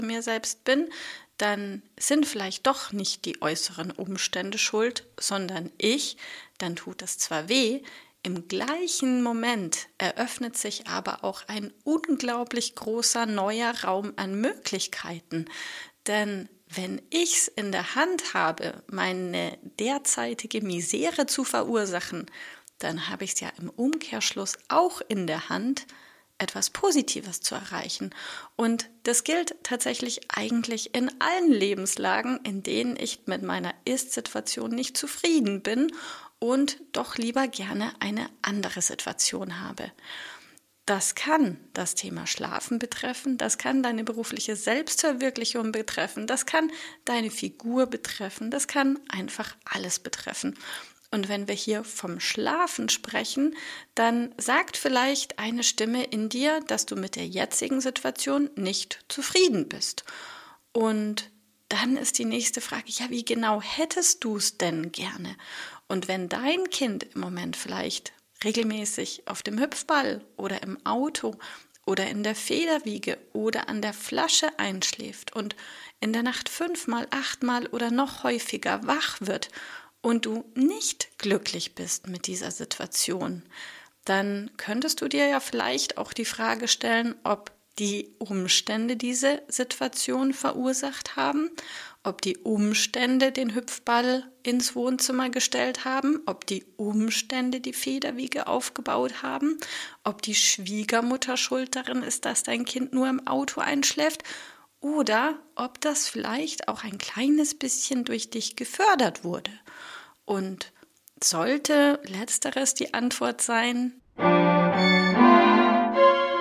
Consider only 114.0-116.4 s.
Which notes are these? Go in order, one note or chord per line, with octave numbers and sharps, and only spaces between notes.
F3 G3 D4
F#3 D4 A6 C#7
A3 B3 D4 F4 G4
F4 C#5 C6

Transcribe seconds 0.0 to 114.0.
mir selbst bin, dann sind vielleicht doch nicht die äußeren Umstände schuld, sondern ich, dann tut das zwar weh, im gleichen Moment eröffnet sich aber auch ein unglaublich großer neuer Raum an Möglichkeiten. Denn wenn ich's in der Hand habe, meine derzeitige Misere zu verursachen, dann habe ich es ja im Umkehrschluss auch in der Hand, etwas Positives zu erreichen. Und das gilt tatsächlich eigentlich in allen Lebenslagen, in denen ich mit meiner Ist-Situation nicht zufrieden bin und doch lieber gerne eine andere Situation habe. Das kann das Thema Schlafen betreffen, das kann deine berufliche Selbstverwirklichung betreffen, das kann deine Figur betreffen, das kann einfach alles betreffen. Und wenn wir hier vom Schlafen sprechen, dann sagt vielleicht eine Stimme in dir, dass du mit der jetzigen Situation nicht zufrieden bist. Und dann ist die nächste Frage, ja, wie genau hättest du es denn gerne? Und wenn dein Kind im Moment vielleicht regelmäßig auf dem Hüpfball oder im Auto oder in der Federwiege oder an der Flasche einschläft und in der Nacht fünfmal, achtmal oder noch häufiger wach wird und du nicht glücklich bist mit dieser Situation, dann könntest du dir ja vielleicht auch die Frage stellen, ob die Umstände diese Situation verursacht haben, ob die Umstände den Hüpfball ins Wohnzimmer gestellt haben, ob die Umstände die Federwiege aufgebaut haben, ob die Schwiegermutter schuld darin ist, dass dein Kind nur im Auto einschläft oder ob das vielleicht auch ein kleines bisschen durch dich gefördert wurde. Und sollte letzteres die Antwort sein,